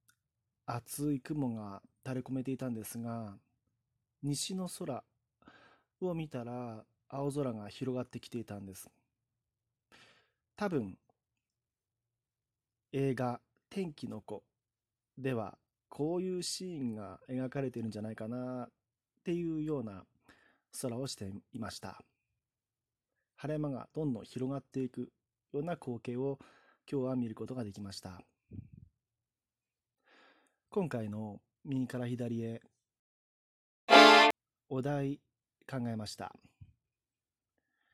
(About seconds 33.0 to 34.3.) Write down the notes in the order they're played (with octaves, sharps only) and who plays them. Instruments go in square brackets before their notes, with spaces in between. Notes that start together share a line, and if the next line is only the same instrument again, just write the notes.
[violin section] A3 D4 F4 [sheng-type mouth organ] G#4 F5 A5